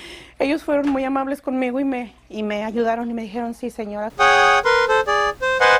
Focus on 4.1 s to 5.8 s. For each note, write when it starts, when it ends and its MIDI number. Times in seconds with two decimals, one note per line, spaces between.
4.19 4.59 68
4.19 4.59 73
4.19 4.59 78
4.19 4.59 79
4.19 4.59 87
4.65 4.85 70
4.65 4.85 71
4.65 4.85 84
4.88 5.00 69
4.88 5.00 72
5.07 5.29 68
5.07 5.29 74
5.42 5.57 72
5.60 5.76 71
5.60 5.76 72
5.60 5.76 75
5.60 5.76 78
5.60 5.76 80
5.60 5.76 84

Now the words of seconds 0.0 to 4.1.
ellos fueron muy amables conmigo y me, y me ayudaron y me dijeron, sí señora,